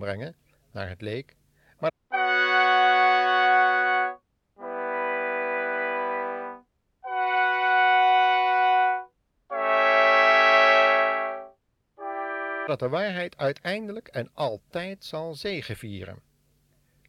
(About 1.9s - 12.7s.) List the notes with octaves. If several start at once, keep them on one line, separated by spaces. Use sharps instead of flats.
B3 F#4 C#5 F#5
G3 B3 E4 B4
F#4 B4 F#5
A3 C#4 G4 C#5 E5
E4 G4 D5 G5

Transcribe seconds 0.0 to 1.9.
brengen, naar het leek, maar